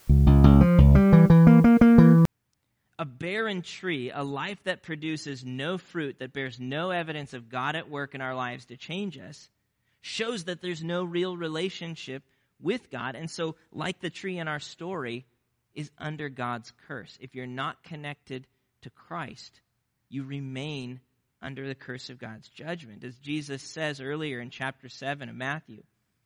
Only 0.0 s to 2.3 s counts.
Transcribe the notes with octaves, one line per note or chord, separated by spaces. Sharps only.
C#2
C#2
C#2
F3
C#2
G3
E3
E3
A#3
A#3
A#3
E3